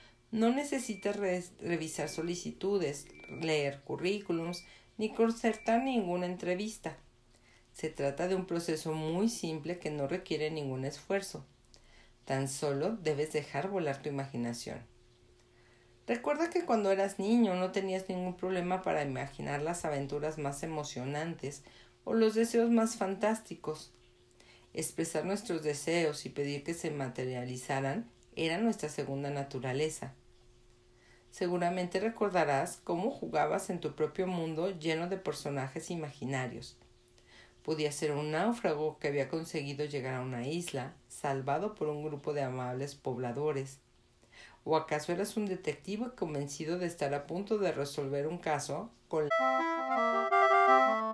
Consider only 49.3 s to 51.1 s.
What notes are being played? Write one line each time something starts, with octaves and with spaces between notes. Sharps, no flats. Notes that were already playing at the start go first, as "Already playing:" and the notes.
Already playing: E5
C4
E4
C4
F5
A#3 E5
G4
G4 F5
E5
G4 F5
C4 E5
A3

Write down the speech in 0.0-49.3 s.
no necesitas revisar solicitudes, leer currículums, ni concertar ninguna entrevista se trata de un proceso muy simple que no requiere ningún esfuerzo. Tan solo debes dejar volar tu imaginación. Recuerda que cuando eras niño no tenías ningún problema para imaginar las aventuras más emocionantes o los deseos más fantásticos. Expresar nuestros deseos y pedir que se materializaran era nuestra segunda naturaleza. Seguramente recordarás cómo jugabas en tu propio mundo lleno de personajes imaginarios Podía ser un náufrago que había conseguido llegar a una isla, salvado por un grupo de amables pobladores. ¿O acaso eras un detective convencido de estar a punto de resolver un caso con